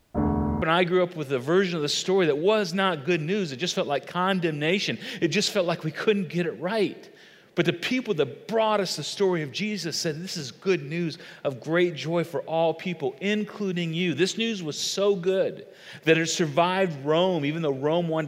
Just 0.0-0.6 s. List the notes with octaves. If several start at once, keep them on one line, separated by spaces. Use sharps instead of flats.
E1 D2 D3